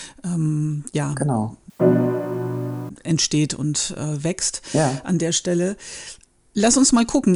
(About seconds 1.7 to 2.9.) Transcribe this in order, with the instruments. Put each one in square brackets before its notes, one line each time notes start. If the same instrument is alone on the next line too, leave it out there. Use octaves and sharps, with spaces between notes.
[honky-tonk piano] B2 F3 F#3 B3 D4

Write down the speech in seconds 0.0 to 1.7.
ähm, ja, genau.